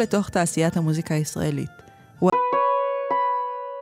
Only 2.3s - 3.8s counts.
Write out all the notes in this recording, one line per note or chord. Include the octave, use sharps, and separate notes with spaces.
B4
C#5
B5